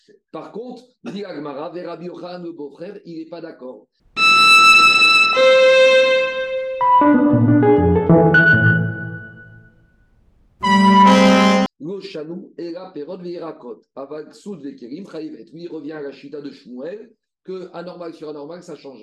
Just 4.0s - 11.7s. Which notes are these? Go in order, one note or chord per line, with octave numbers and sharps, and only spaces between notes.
E6
C5
B5
D4
B3
A#2
D4
G#4
F2
A4
E3
F#6
A2
G3 A3 B5
G#3 C4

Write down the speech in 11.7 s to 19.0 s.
Lo Shanou, Ela Perod Veirakot, Avag Soud Vekerim, Chaïvet. Lui, il revient à la chita de Shmuel, que anormal sur anormal, ça ne change